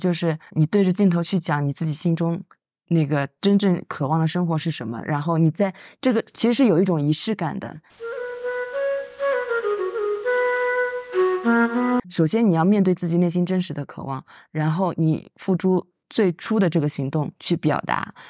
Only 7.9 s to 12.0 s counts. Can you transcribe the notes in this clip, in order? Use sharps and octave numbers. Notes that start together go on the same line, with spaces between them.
A#4
C#5
B4
B4
C#5
C#5
B4
A#4
G#4
F#4
A#4
G#4
B4
F#4
A#3
B3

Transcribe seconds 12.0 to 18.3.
首先你要面对自己内心真实的渴望，然后你付诸最初的这个行动去表达，